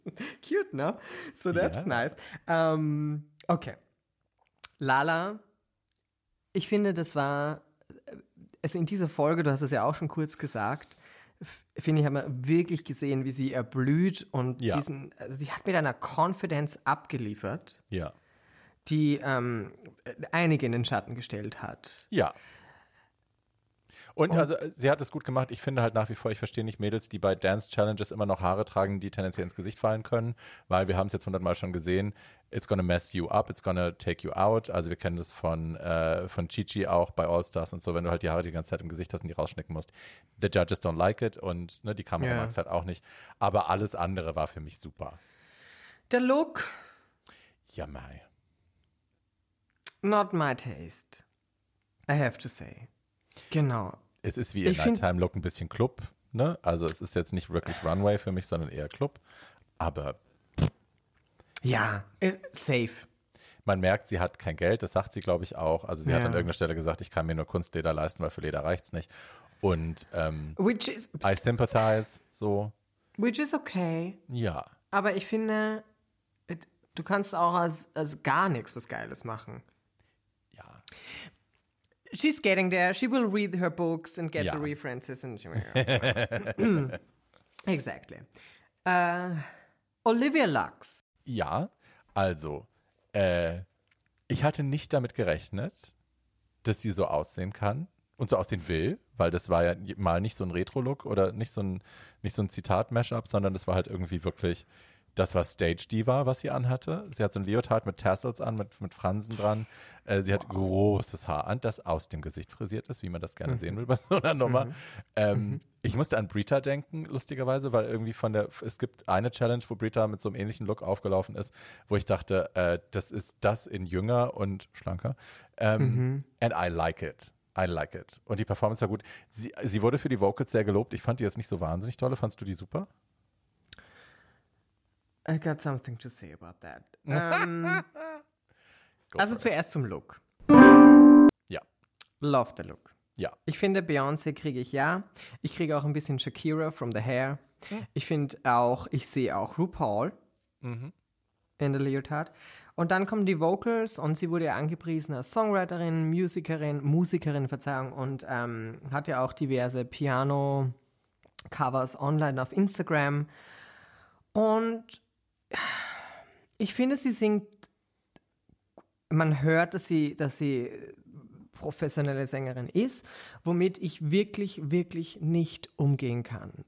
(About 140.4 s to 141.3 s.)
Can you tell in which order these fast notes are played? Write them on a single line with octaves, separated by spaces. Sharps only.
D4 B3 C4 G4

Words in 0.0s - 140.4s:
Cute, no? So that's Ja. nice. Ähm, okay. Lala, ich finde, das war, also in dieser Folge, du hast es ja auch schon kurz gesagt, finde ich, haben wir wirklich gesehen, wie sie erblüht und Ja. diesen, also sie hat mit einer Confidence abgeliefert, Ja. die ähm, einige in den Schatten gestellt hat. Ja. Und also sie hat es gut gemacht. Ich finde halt nach wie vor, ich verstehe nicht Mädels, die bei Dance Challenges immer noch Haare tragen, die tendenziell ins Gesicht fallen können, weil wir haben es jetzt hundertmal schon gesehen. It's gonna mess you up, it's gonna take you out. Also wir kennen das von äh, von Chichi auch bei All Stars und so, wenn du halt die Haare die ganze Zeit im Gesicht hast und die rausschnecken musst. The judges don't like it und ne, die Kamera Ja. mag es halt auch nicht. Aber alles andere war für mich super. Der Look, Ja, mei. not my taste. I have to say. Genau. Es ist wie ihr Nighttime Look ein bisschen Club, ne? Also es ist jetzt nicht wirklich Runway für mich, sondern eher Club. Aber Ja, äh, safe. Man merkt, sie hat kein Geld, das sagt sie, glaube ich, auch. Also sie hat Ja. an irgendeiner Stelle gesagt, ich kann mir nur Kunstleder leisten, weil für Leder reicht's nicht. Und ähm, Which is, I sympathize, so, which is okay. ja. Aber ich finde, du kannst auch als, als gar nichts was Geiles machen. Ja. She's getting there. She will read her books and get Ja. the references and exactly. Äh, Olivia Lux. Ja, also, äh, ich hatte nicht damit gerechnet, dass sie so aussehen kann und so aussehen will, weil das war ja mal nicht so ein Retro-Look oder nicht so ein, nicht so ein Zitat-Mashup, sondern das war halt irgendwie wirklich das, was Stage Diva, was sie anhatte. Sie hat so ein Leotard mit Tassels an, mit, mit Fransen dran. Äh, sie hat großes Haar an, das aus dem Gesicht frisiert ist, wie man das gerne sehen will bei so einer Nummer. Ähm, ich musste an Brita denken, lustigerweise, weil irgendwie von der, es gibt eine Challenge, wo Brita mit so einem ähnlichen Look aufgelaufen ist, wo ich dachte, äh, das ist das in jünger und schlanker. Ähm, And I like it. I like it. Und die Performance war gut. Sie, sie wurde für die Vocals sehr gelobt. Ich fand die jetzt nicht so wahnsinnig tolle. Fandst du die super? I got something to say about that. Ähm, also zuerst zum Look.